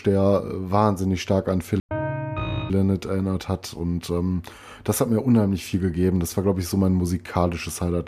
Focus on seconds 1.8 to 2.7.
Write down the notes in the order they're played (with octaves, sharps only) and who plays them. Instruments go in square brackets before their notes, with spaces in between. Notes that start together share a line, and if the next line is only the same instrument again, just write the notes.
[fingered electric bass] G2 A#2 C#3 [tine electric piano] D#4
[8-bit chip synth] A1 D#6 [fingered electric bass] F#2 B2 F3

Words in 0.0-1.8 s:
der wahnsinnig stark an Phil